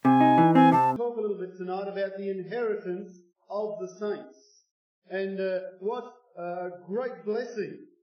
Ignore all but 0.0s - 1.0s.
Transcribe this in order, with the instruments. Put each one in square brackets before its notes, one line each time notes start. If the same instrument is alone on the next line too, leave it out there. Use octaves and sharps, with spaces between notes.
[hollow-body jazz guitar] C3 [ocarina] G#5
[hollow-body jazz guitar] D#4
E3
[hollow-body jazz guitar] C4 [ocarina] G#5
[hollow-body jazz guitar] C3 [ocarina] A5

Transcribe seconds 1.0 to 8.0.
talk a little bit tonight about the inheritance of the saints and uh, what uh, great blessing